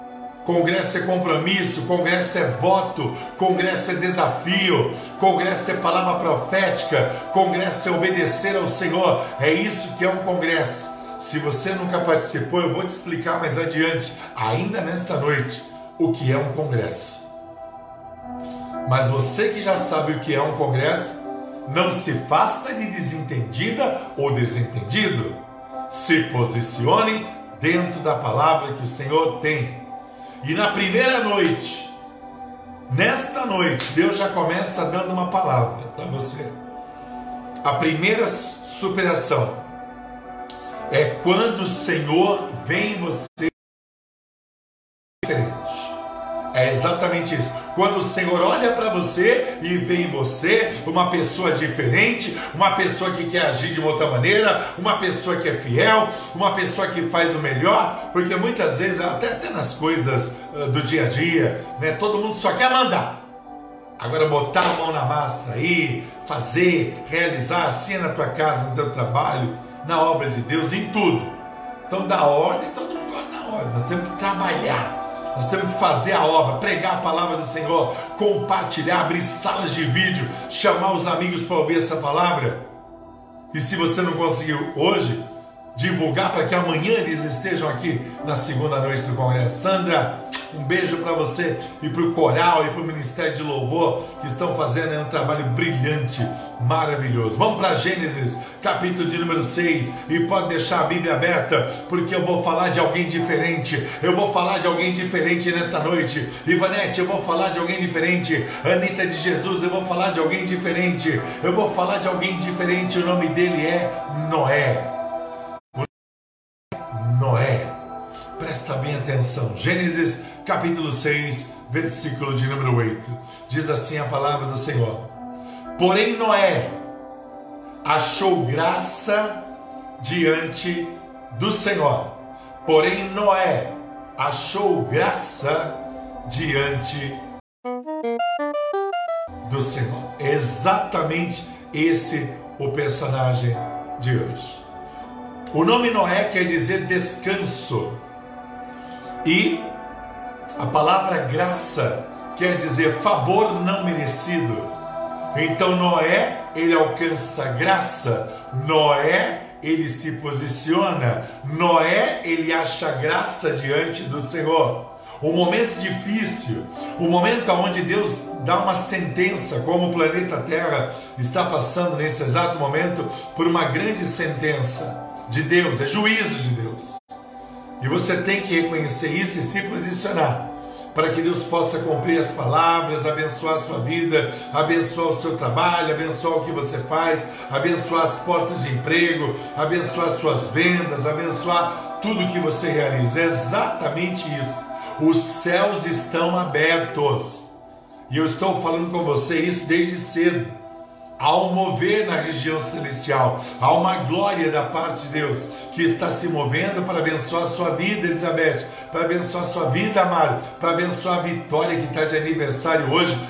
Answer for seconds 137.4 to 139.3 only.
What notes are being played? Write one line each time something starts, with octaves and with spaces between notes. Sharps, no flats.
B3
D#4
A#3
F5
D4
D5
G4
F5
E5